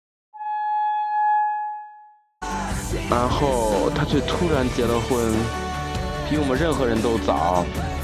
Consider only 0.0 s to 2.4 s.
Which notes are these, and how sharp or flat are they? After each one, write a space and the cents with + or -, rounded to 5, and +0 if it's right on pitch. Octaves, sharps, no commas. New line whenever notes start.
G#5 +30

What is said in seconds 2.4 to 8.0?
然后他却突然结了婚，比我们任何人都早。